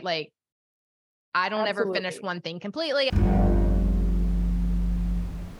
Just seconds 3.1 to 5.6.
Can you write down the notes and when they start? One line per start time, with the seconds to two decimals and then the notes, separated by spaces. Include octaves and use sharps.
3.12 G1 F2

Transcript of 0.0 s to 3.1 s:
Like I don't Absolutely. ever finish one thing completely.